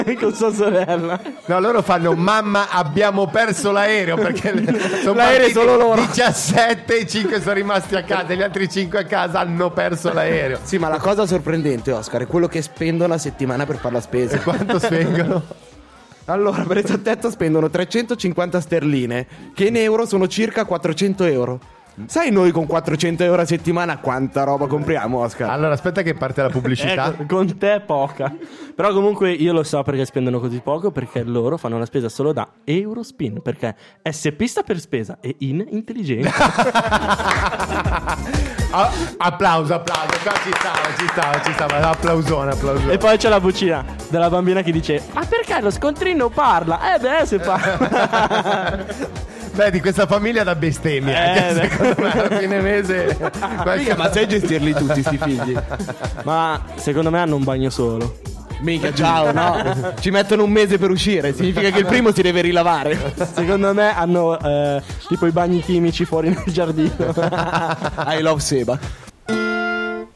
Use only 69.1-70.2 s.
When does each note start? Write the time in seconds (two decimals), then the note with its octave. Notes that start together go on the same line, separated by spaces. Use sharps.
69.29 A3 F4 F5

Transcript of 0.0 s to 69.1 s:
con sua sorella. No, loro fanno mamma abbiamo perso l'aereo perché sono L'aereo partiti solo loro. 17 e 5 sono rimasti a casa e gli altri 5 a casa hanno perso l'aereo. sì, ma la cosa sorprendente, Oscar, è quello che spendono a settimana per fare la spesa. E quanto spengono? Allora, per esattezza spendono 350 sterline, che in euro sono circa 400 euro. Sai noi con 400 euro a settimana quanta roba compriamo, Oscar? Allora aspetta che parte la pubblicità. Ecco, con te poca. Però comunque io lo so perché spendono così poco, perché loro fanno la spesa solo da Eurospin, perché SP sta per spesa e in intelligenza. Ah, applauso, applauso. Qua ci stava, ci stava, ci stava. Applausone, applausone. e poi c'è la vocina della bambina che dice: Ma perché lo scontrino parla? Eh beh, se parla. Beh, di questa famiglia da bestemmia. Eh, che secondo me alla fine mese. Mica, ma sai gestirli tutti sti figli? Ma secondo me hanno un bagno solo. Mica, ciao, no? Ci mettono un mese per uscire, significa che il primo si deve rilavare. Secondo me hanno eh, tipo i bagni chimici fuori nel giardino. I love Seba.